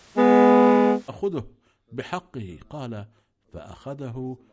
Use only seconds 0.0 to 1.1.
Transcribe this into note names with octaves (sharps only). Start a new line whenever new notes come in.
G#3 B3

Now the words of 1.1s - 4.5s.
آخذه بحقه. قال فأخذه